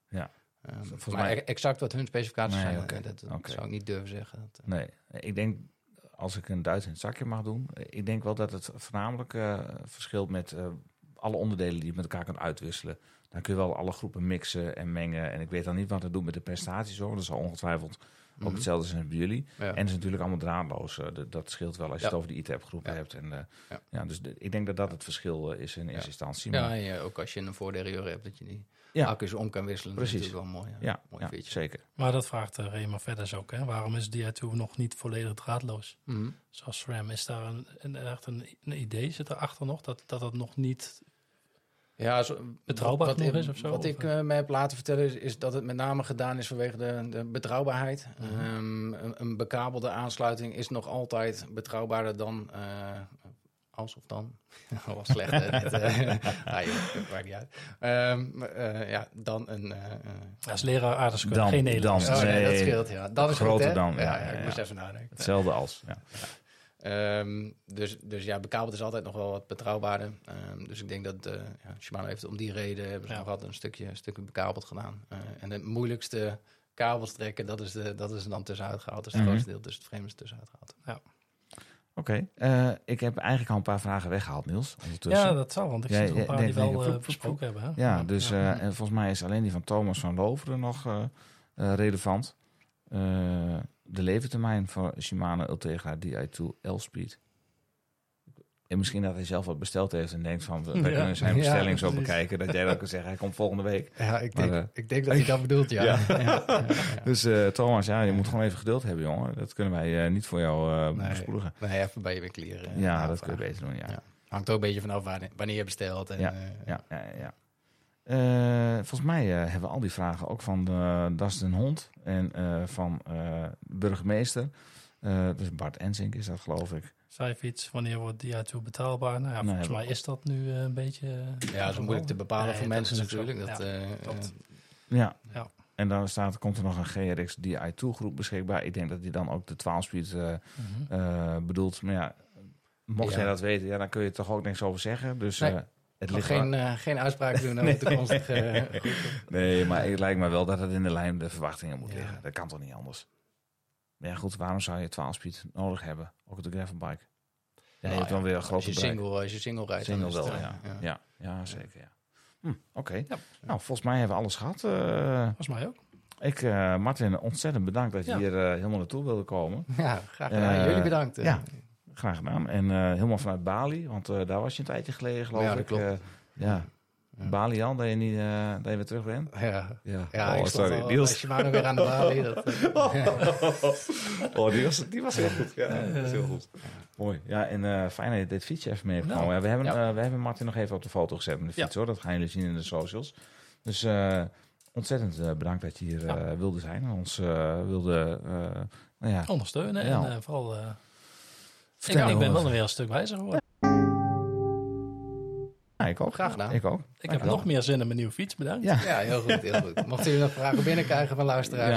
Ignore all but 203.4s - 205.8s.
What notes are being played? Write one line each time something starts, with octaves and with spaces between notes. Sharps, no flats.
G#1 C#3 G4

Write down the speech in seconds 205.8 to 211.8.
Ja, ik ook. Graag gedaan. Ik ook. ik heb nog meer zin in mijn nieuwe fiets, bedankt. Ja. ja, heel goed, heel goed. Mochten jullie nog vragen binnenkrijgen van luisteraars?